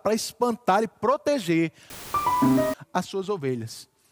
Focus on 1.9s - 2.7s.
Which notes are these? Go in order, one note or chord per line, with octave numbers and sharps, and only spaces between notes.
D6
B5
C3
D#5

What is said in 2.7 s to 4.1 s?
as suas ovelhas.